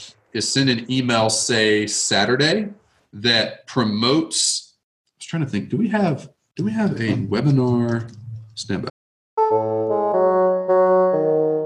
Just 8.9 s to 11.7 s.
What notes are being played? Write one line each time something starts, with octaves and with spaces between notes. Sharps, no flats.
A4
A2
G#3
F#3
F#3
D#3